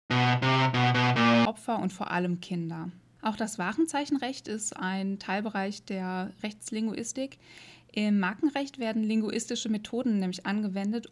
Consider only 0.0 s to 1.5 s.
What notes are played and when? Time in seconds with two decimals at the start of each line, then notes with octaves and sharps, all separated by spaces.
0.10 B2
0.42 C3
0.74 B2
0.94 B2
1.16 A#2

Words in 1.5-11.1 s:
Opfer und vor allem Kinder. Auch das Warenzeichenrecht ist ein Teilbereich der Rechtslinguistik. Im Markenrecht werden linguistische Methoden nämlich angewendet,